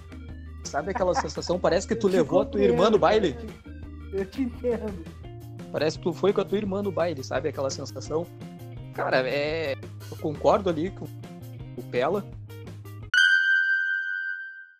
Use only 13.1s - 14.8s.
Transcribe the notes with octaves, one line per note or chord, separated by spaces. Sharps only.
F#6 G6